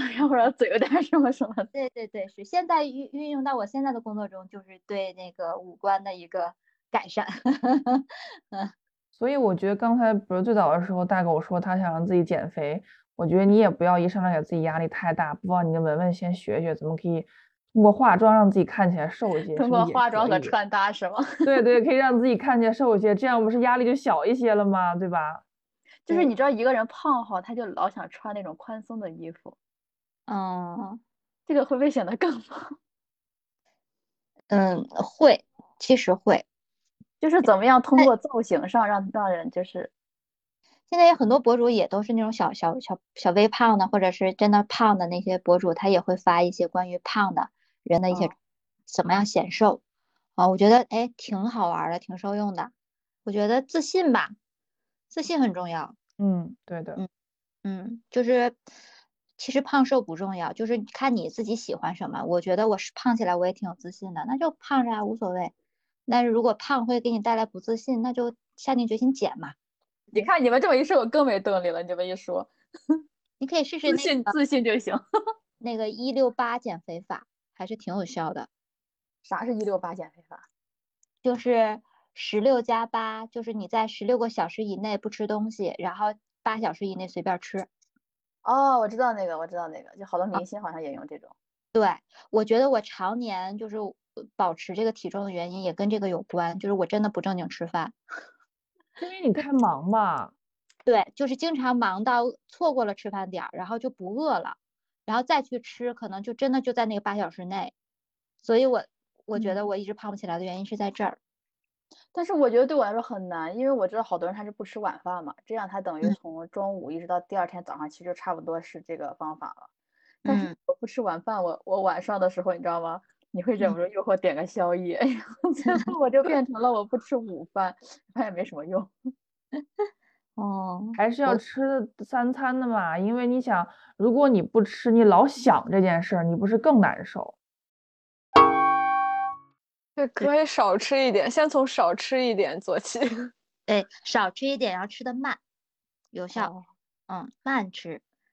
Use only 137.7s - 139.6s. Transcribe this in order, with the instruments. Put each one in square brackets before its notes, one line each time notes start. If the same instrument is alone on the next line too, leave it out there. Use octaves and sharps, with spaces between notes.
[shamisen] C#3 E4 A#4 [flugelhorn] G5 [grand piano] C#6